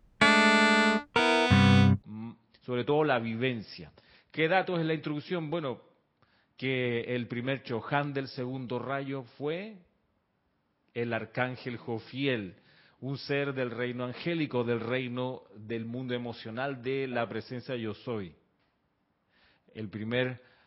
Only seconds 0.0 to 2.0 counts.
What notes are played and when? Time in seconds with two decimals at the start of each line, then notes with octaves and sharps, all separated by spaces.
0.22 G#3 A3 D4
1.16 B3 E4 A#4
1.50 G2 C3 G3